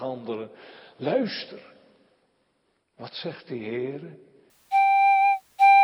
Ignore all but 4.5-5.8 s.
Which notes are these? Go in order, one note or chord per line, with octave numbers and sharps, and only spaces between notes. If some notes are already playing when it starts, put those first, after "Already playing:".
G5
G5